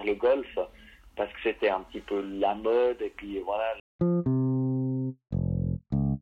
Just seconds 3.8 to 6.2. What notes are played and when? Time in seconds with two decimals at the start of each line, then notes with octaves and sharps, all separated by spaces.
4.01 F3
4.26 C3
5.32 F1
5.92 C#2